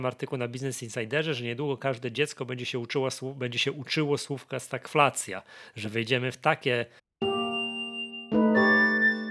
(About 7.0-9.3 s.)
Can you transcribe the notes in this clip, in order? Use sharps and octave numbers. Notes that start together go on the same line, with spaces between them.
A#3 G4 F7
A3 D#4 B4
G4 B4 C#5 A6
A6